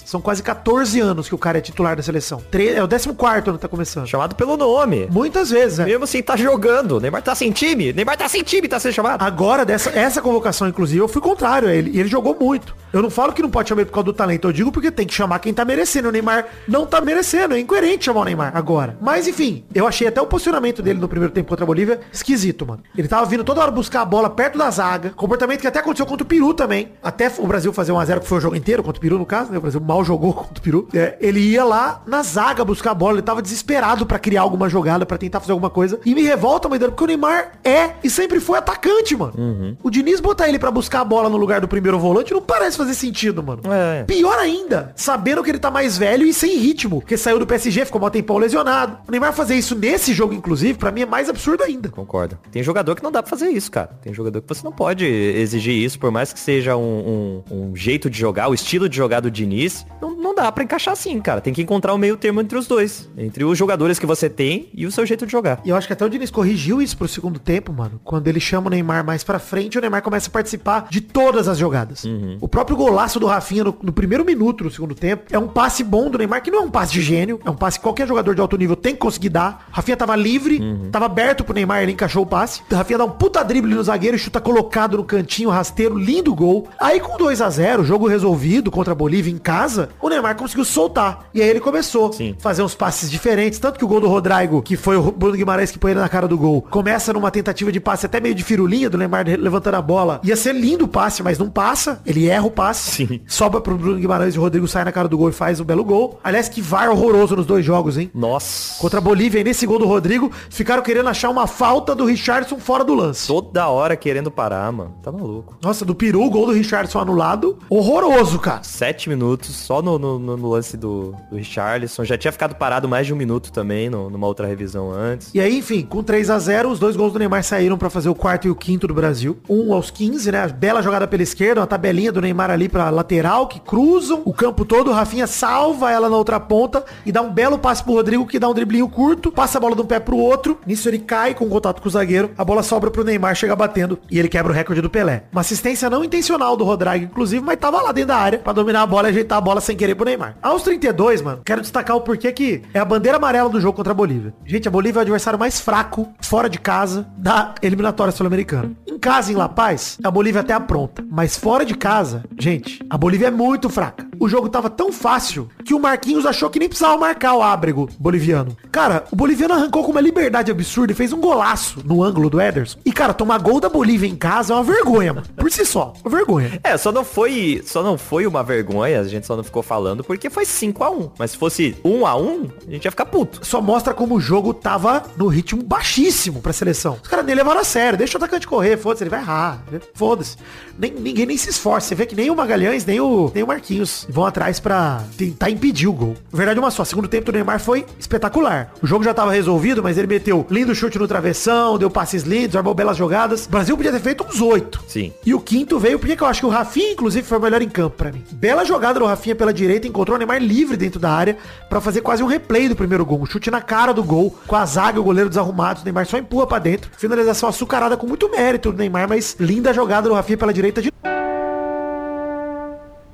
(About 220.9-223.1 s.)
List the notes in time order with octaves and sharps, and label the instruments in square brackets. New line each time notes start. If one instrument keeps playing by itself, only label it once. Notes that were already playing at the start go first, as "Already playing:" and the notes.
[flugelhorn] D4 [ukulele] F#4 G4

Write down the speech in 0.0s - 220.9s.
São quase 14 anos que o cara é titular da seleção. Tre- É o 14 ano que tá começando. Chamado pelo nome. Muitas vezes, né? Mesmo assim, tá jogando. O Neymar tá sem time. Neymar tá sem time, tá sendo chamado. Agora, dessa, essa convocação, inclusive, eu fui contrário a ele. E ele jogou muito. Eu não falo que não pode chamar ele por causa do talento, eu digo porque tem que chamar quem tá merecendo. O Neymar não tá merecendo, é incoerente chamar o Neymar agora. Mas enfim, eu achei até o posicionamento dele no primeiro tempo contra a Bolívia esquisito, mano. Ele tava vindo toda hora buscar a bola perto da zaga, comportamento que até aconteceu contra o Peru também. Até o Brasil fazer 1x0, que foi o jogo inteiro contra o Peru, no caso, né? O Brasil mal jogou contra o Peru. É, ele ia lá na zaga buscar a bola, ele tava desesperado pra criar alguma jogada, pra tentar fazer alguma coisa. E me revolta, Maidana, porque o Neymar é e sempre foi atacante, mano. O Diniz botar ele pra buscar a bola no lugar do primeiro volante não parece fazer sentido, mano. É. Pior ainda, sabendo que ele tá mais velho e sem ritmo, porque saiu do PSG, ficou mó tempão lesionado. O Neymar fazer isso nesse jogo, inclusive, pra mim é mais absurdo ainda. Concordo. Tem jogador que não dá pra fazer isso, cara. Tem jogador que você não pode exigir isso, por mais que seja um, um- um jeito de jogar, o estilo de jogar do Diniz, não, não dá pra encaixar assim, cara. Tem que encontrar o meio termo entre os dois. Entre os jogadores que você tem e o seu jeito de jogar. E eu acho que até o Diniz corrigiu isso pro segundo tempo, mano. Quando ele chama o Neymar mais pra frente, o Neymar começa a participar de todas as jogadas. O próprio golaço do Rafinha no, no primeiro minuto do segundo tempo é um passe bom do Neymar, que não é um passe de gênio, é um passe que qualquer jogador de alto nível tem que conseguir dar. Rafinha tava livre, tava aberto pro Neymar, ele encaixou o passe. O Rafinha dá um puta drible no zagueiro chuta colocado no cantinho, rasteiro, lindo gol. Aí com 2 a 0 jogo resolvido contra a Bolívia em casa, o Neymar conseguiu soltar. E aí ele começou Sim. fazer uns passes diferentes. Tanto que o gol do Rodrigo, que foi o Bruno Guimarães que põe ele na cara do gol, começa numa tentativa de passe até meio de firulinha do Neymar levantando a bola. Ia ser lindo o passe, mas não passa. Ele erra o passe. Sim. Sobra pro Bruno Guimarães e o Rodrigo sai na cara do gol e faz o belo gol. Aliás, que VAR horroroso nos dois jogos, hein? Nossa. Contra a Bolívia e nesse gol do Rodrigo, ficaram querendo achar uma falta do Richardson fora do lance. Toda hora querendo parar, mano. Tá maluco. Nossa, do Peru, o gol do Richardson anulado. Horroroso, cara. Sete minutos só no, no- no- lance do, do Richarlison. Já tinha ficado parado mais de um minuto também, no- numa outra revisão antes. E aí, enfim, com 3 a 0 os dois gols do Neymar saíram pra fazer o quarto e o quinto do Brasil. Um aos 15, né? Bela jogada pela esquerda, uma tabelinha do Neymar ali pra lateral, que cruzam o campo todo. O Rafinha salva ela na outra ponta e dá um belo passe pro Rodrigo, que dá um driblinho curto, passa a bola de um pé pro outro. Nisso ele cai com contato com o zagueiro. A bola sobra pro Neymar, chega batendo e ele quebra o recorde do Pelé. Uma assistência não intencional do Rodrigo, inclusive, mas tava lá dentro da área pra dominar a bola e ajeitar a bola sem querer pro Neymar. Aos 32, mano, quero destacar o porquê que é a bandeira amarela do jogo contra a Bolívia. Gente, a Bolívia é o adversário mais fraco, fora de casa, da eliminatória sul-americana. Em casa, em La Paz, a Bolívia até apronta. Mas fora de casa, gente, a Bolívia é muito fraca. O jogo tava tão fácil que o Marquinhos achou que nem precisava marcar o ábrego boliviano. Cara, o boliviano arrancou com uma liberdade absurda e fez um golaço no ângulo do Ederson. E, cara, tomar gol da Bolívia em casa é uma vergonha, mano. Por si só, uma vergonha. É, só não foi, só não foi uma vergonha, a gente só não ficou falando porque foi 5 a 1 Mas se fosse 1 a 1 a gente ia ficar puto. só mostra como o jogo tava no ritmo baixíssimo pra seleção. Os caras nem levaram a sério. Deixa o atacante correr, foda-se, ele vai errar. Foda-se. Nem- ninguém nem se esforça. Você vê que nem o Magalhães, nem o, nem o Marquinhos vão atrás pra tentar impedir o gol. Verdade uma só. Segundo tempo do Neymar foi espetacular. O jogo já tava resolvido, mas ele meteu lindo chute no travessão, deu passes lindos, armou belas jogadas. O Brasil podia ter feito uns oito. Sim. E o quinto veio porque que eu acho que o Rafinha, inclusive, foi o melhor em campo pra mim. Bela jogada do Rafinha pela direita, encontrou o Neymar livre dentro da área pra fazer quase um replay do primeiro gol. Um chute na cara do gol, com a zaga e o goleiro desarrumado. O Neymar só empurra pra dentro. Finalização açucarada com muito mérito do Neymar, mas linda jogada do Rafinha pela direita de